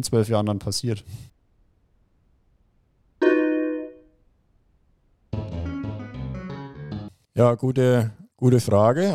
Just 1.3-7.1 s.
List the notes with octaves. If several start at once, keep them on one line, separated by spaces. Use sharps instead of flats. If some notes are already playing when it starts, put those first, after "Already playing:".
D#4 F4 F#4 B4 D#5
G#2
E2
C#4
G#2
B3
C2
F#3
C#3
D2
G#2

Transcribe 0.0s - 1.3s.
zwölf Jahren dann passiert?